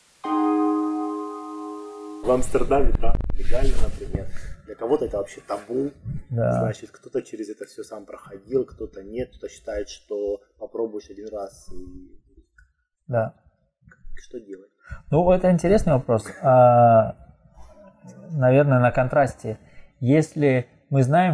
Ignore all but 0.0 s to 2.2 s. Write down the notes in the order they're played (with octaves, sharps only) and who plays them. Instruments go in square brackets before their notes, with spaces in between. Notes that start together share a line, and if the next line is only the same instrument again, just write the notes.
[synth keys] D#4 G#4 F#5 G5 C6 D#6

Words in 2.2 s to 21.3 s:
В Амстердаме, да, легально, например. Для кого-то это вообще табу. Да. Значит, кто-то через это все сам проходил, кто-то нет, кто-то считает, что попробуешь один раз и да. что делать. Ну, это интересный вопрос. А, наверное, на контрасте. Если мы знаем,